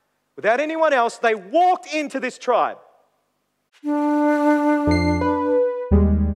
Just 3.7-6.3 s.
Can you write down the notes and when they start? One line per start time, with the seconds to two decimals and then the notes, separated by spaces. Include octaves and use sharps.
3.84 D4
4.87 F2 C7
5.21 B4
5.91 D#2 G3 G#3